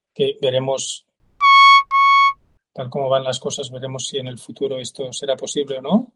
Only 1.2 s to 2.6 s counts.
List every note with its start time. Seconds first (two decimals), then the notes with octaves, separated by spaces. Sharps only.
1.42 C#6
1.93 C#6